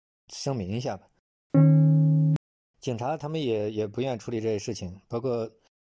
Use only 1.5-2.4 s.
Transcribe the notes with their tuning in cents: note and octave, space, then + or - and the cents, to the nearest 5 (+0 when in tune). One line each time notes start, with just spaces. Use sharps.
D#3 -15 C#4 -30